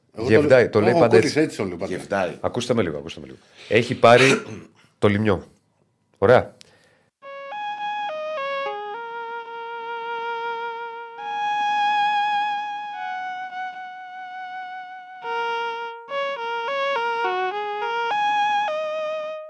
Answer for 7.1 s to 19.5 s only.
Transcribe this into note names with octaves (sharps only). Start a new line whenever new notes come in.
C#5
G#5
G#5
D#5
C#5
G#4
A#4
A#4
G#5
F#5
F#5
F#5
A#4
C#5
A#4
C#5
A#4
F#4
G#4
A#4
G#5
D#5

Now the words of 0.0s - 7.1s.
Εγώ Γεβδάη, το λέει Εγώ πάντα κόλλησα έτσι. έτσι το λέω πάντα. Γεφτάει. Ακούστε με λίγο, ακούστε με λίγο. Έχει πάρει το λιμιό. Ωραία.